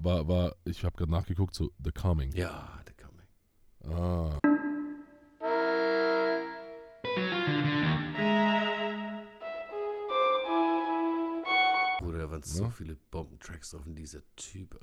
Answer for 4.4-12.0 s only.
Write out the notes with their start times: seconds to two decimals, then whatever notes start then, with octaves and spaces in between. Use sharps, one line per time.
4.44 D4
5.43 E4 A#4
7.05 B4
7.16 F#3
7.32 F4
7.47 D3
7.65 D3
7.82 D#2
8.13 G#3 E5 A#5
9.42 E5
9.72 G#4
10.10 C5 D6
10.47 E4 G#5
10.87 E4
11.46 F#5 C#6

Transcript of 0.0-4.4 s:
war, war, ich habe gerade nachgeguckt, so The Coming. Ja. Ah,